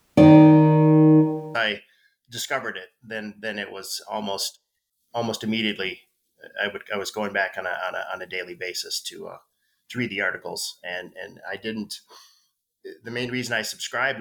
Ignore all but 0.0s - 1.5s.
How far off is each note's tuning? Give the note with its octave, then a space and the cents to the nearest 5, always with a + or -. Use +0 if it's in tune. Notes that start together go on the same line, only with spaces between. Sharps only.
D#3 +0 D#4 +5 D5 +0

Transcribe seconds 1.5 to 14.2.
I discovered it, then then it was almost almost immediately I would I was going back on a on a, on a daily basis to uh, to read the articles and and I didn't the main reason I subscribed